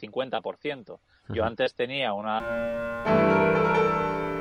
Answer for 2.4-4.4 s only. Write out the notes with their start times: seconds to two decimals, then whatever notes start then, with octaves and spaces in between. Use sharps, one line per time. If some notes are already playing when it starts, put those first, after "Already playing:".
Already playing: A#2
3.05 G2 E3 A3 A4
3.30 A#4
3.55 A4
3.64 A#4
3.74 A4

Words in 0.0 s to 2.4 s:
50%. Yo antes tenía una